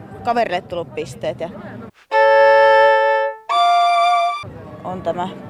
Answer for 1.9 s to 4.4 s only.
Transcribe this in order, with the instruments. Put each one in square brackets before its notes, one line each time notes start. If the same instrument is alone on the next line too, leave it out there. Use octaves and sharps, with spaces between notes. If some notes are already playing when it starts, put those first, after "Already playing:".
[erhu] A4 [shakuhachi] C#5
[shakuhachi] F5 [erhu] D6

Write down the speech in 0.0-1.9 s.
kaverille tullut pisteet ja